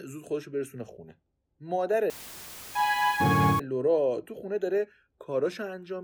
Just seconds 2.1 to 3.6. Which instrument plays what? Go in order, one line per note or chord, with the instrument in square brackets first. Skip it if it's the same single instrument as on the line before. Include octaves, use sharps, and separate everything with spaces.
[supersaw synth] G#5 [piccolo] B5
[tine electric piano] F#2 A2 D3 [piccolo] C#6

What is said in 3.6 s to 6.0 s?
لورا تو خونه داره کاراشو انجام